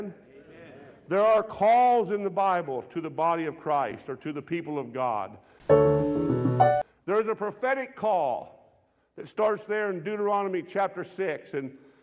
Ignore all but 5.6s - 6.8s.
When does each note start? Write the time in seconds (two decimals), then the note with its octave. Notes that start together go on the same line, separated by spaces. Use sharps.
5.69 D2 A4 C#5
5.85 D3
5.99 D3
6.15 E2
6.30 B2
6.45 B2
6.60 D5 F#5